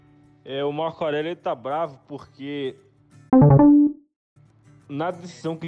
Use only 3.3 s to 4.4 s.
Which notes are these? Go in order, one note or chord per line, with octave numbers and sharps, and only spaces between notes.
C4
D3
C#3
D4